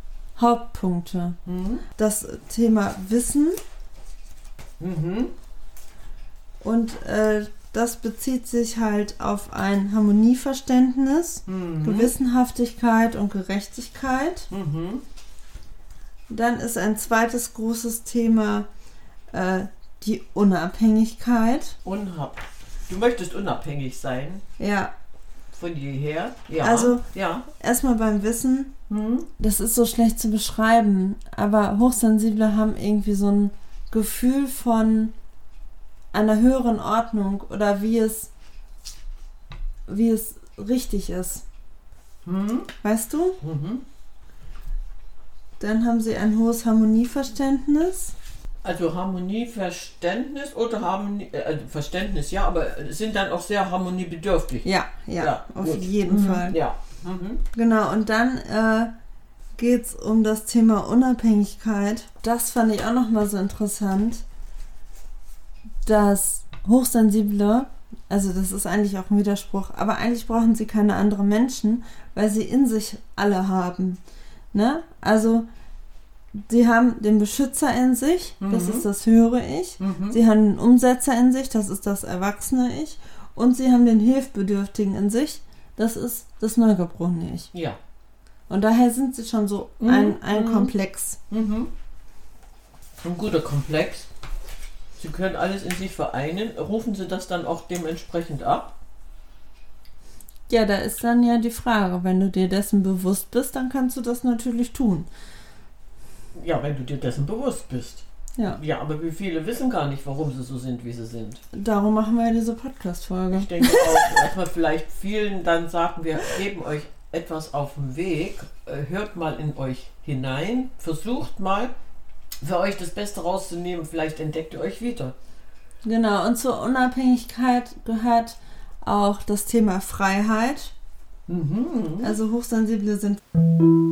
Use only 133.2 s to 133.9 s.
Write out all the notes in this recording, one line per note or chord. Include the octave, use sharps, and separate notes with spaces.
E3
E4